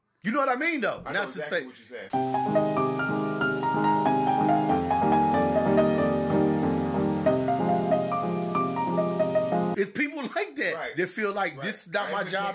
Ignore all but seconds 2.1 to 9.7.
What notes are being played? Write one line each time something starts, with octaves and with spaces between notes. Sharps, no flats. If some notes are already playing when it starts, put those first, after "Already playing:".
C3 G5
G#5
D#3 G#3
D#5
C3 D6
F6
D#3 G#3
C3 F6
A#5
D#3 G#3
A#5
C3 G#5
G5
D#3 G#3
F5
F2 G5
G#5
D#3 G3 A#3
G#5
F2 D5
D#5
D#3 G3 A#3
D#5
F2 D5
D#3 G3 A#3
F2
D#3 G3 A#3
C3 D#5
F5
F3 G#3
F5
C3 D#5
D6
F3 G#3
C3 D6
A#5
F3
G#3
D#5
C3 D#5
D#5
F3 G#3 F5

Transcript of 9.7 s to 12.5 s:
it's people like that Right. that feel like Right. this is not my job.